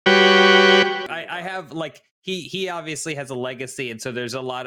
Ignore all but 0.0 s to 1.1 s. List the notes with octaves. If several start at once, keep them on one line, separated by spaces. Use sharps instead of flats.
G3 F#4 B4 C#5 G5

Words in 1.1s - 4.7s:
I, I have like he he obviously has a legacy, and so there's a lot.